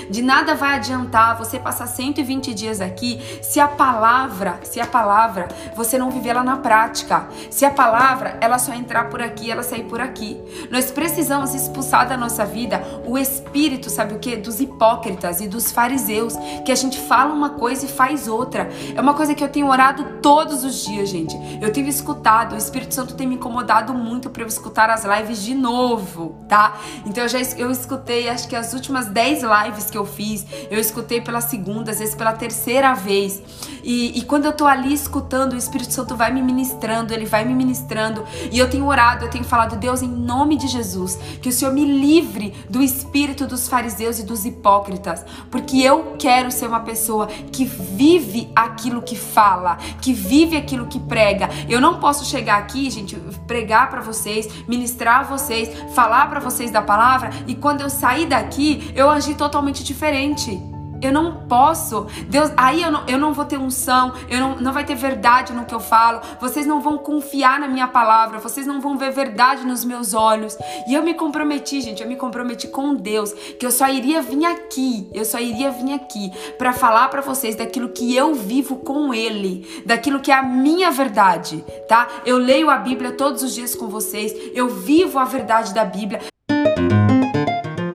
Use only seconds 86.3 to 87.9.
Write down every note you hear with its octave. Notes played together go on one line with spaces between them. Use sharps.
D4
D#5
F2
G#2
C4
G#5
D3
F5
D#3
F3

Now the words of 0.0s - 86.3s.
de nada vai adiantar você passar 120 dias aqui se a palavra, se a palavra você não viver ela na prática prática. Se a palavra ela só entrar por aqui, ela sair por aqui. Nós precisamos expulsar da nossa vida o espírito, sabe o que? Dos hipócritas e dos fariseus, que a gente fala uma coisa e faz outra. É uma coisa que eu tenho orado todos os dias, gente. Eu tenho escutado, o Espírito Santo tem me incomodado muito para eu escutar as lives de novo, tá? Então eu já eu escutei, acho que as últimas 10 lives que eu fiz, eu escutei pela segunda, às vezes pela terceira vez. E, e quando eu tô ali escutando, o Espírito Santo vai me ministrar ministrando, Ele vai me ministrando. E eu tenho orado, eu tenho falado, Deus, em nome de Jesus, que o Senhor me livre do espírito dos fariseus e dos hipócritas, porque eu quero ser uma pessoa que vive aquilo que fala, que vive aquilo que prega. Eu não posso chegar aqui, gente, pregar para vocês, ministrar a vocês, falar para vocês da palavra e quando eu sair daqui, eu agir totalmente diferente. Eu não posso. Deus, aí eu não, eu não vou ter unção, eu não, não vai ter verdade no que eu falo. Vocês não vão confiar na minha palavra, vocês não vão ver verdade nos meus olhos. E eu me comprometi, gente, eu me comprometi com Deus que eu só iria vir aqui, eu só iria vir aqui para falar para vocês daquilo que eu vivo com ele, daquilo que é a minha verdade, tá? Eu leio a Bíblia todos os dias com vocês, eu vivo a verdade da Bíblia,